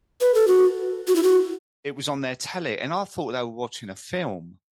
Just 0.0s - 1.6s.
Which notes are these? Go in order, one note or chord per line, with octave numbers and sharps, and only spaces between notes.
B4
A4
F#4
F#4
E4
F#4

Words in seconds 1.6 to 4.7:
it was on their telly and I thought they were watching a film.